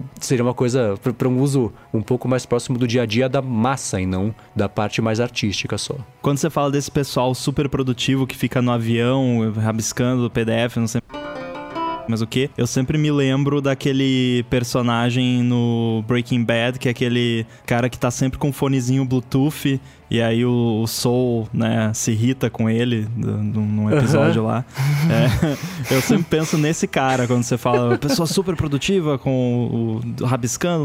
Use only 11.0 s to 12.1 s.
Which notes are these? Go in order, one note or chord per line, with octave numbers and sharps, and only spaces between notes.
C3 D4
F3
C4
F3
F3 D4
C3
E4
F3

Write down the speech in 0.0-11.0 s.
seria uma coisa para um uso um pouco mais próximo do dia a dia da massa e não da parte mais artística só. Quando você fala desse pessoal super produtivo que fica no avião rabiscando PDF, não sei